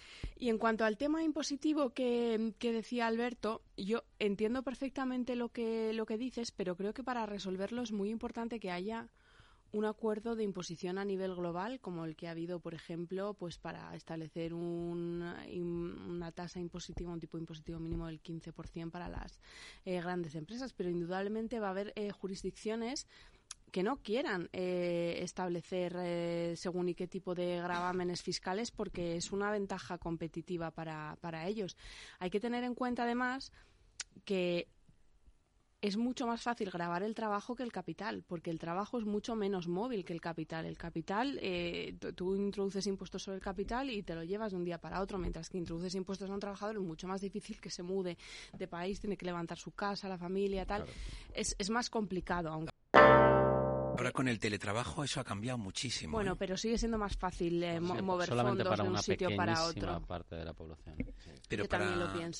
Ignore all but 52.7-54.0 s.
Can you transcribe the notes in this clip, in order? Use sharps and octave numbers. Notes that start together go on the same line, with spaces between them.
C2 C3 A3